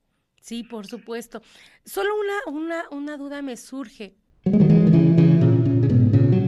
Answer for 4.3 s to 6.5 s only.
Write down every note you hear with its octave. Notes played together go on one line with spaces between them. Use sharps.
F#3
G#3
D#3 F#3
E3 G#3
D#3
C#3 E3
C#3 E3
A#2 C#3
A#2 C#3
C#3
G#2 B2
A#2 C#3
F#3